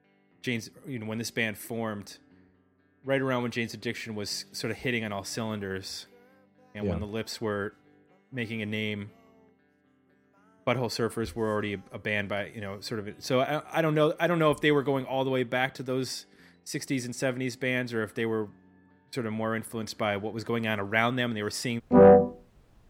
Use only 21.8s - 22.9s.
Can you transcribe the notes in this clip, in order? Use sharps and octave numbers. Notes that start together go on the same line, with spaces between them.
F#2 E3 G3 B3